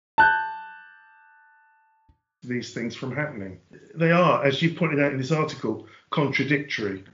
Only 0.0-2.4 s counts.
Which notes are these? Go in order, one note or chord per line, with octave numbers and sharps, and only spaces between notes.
A5 F#6 G6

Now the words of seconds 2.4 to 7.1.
these things from happening. They are, as you pointed out in this article, contradictory.